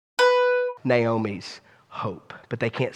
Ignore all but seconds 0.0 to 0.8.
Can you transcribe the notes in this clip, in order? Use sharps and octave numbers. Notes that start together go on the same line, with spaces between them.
B4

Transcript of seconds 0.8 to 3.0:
Naomi's hope, but they can't